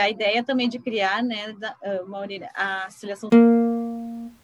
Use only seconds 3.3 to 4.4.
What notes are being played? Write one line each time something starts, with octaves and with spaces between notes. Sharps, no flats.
A#3